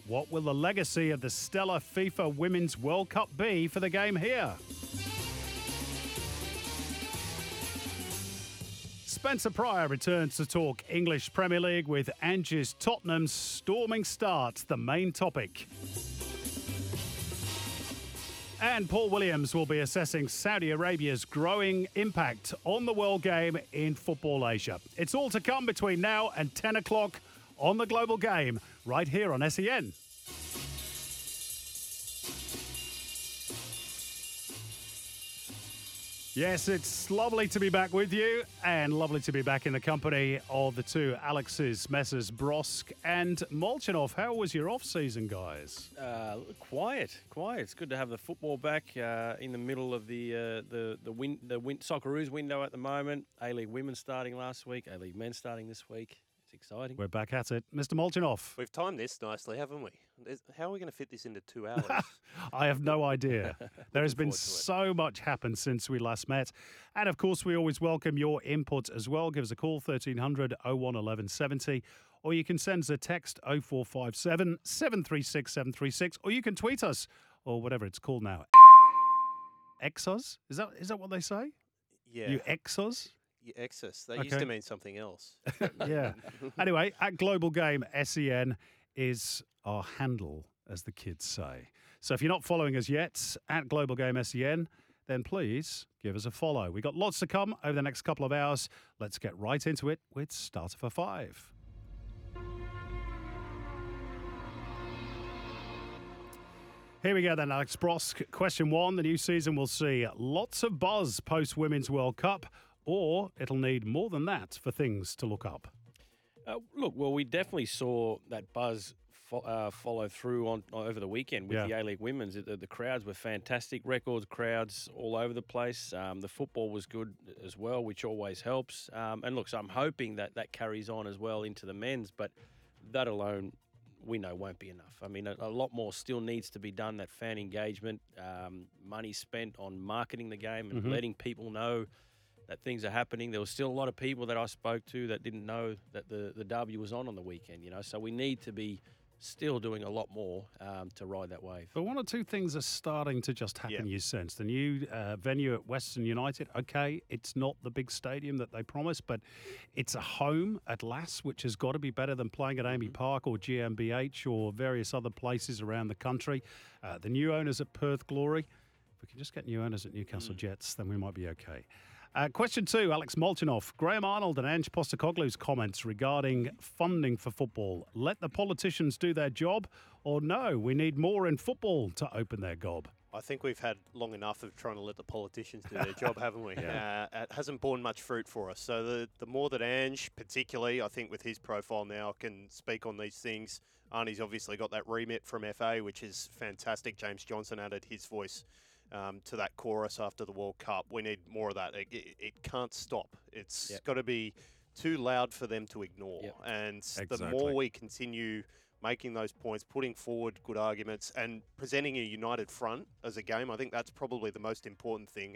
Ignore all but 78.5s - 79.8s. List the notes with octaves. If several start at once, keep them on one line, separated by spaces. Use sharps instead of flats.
C6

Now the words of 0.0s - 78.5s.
What will the legacy of the stellar FIFA Women's World Cup be for the game here? Spencer Prior returns to talk English Premier League with Ange's Tottenham's storming start, the main topic. And Paul Williams will be assessing Saudi Arabia's growing impact on the world game in Football Asia. It's all to come between now and 10 o'clock on the Global Game, right here on SEN. Yes, it's lovely to be back with you and lovely to be back in the company of the two Alexes, Messrs. Brosk and Molchanov. How was your off season, guys? Uh, quiet, quiet. It's good to have the football back uh, in the middle of the uh, the the win the win- Socceroos window at the moment. A League women starting last week. A League men starting this week. It's exciting. We're back at it. Mr. Molchanov. We've timed this nicely, haven't we? How are we going to fit this into two hours? I have no idea. There has been forward to it. so much happened since we last met. And of course, we always welcome your input as well. Give us a call, 1300 01 1170, or you can send us a text 0457 736 736, or you can tweet us, or whatever it's called now.